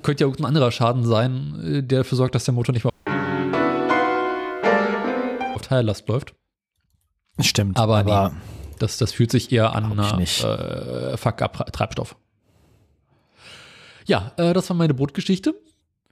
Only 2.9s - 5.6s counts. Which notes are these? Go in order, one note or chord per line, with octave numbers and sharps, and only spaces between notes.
G2 C#3 F#3
B3 D4 E4 F#4
D#4 F4 F#4 B4 C6 C7
G3 G#3 A#3 A4 A#4 D5
B3 C4
G5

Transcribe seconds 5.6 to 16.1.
auf Teillast läuft. Stimmt. Aber nee. Das, das fühlt sich eher an äh, Fuck-up-Treibstoff. Ja, äh, das war meine Bootgeschichte.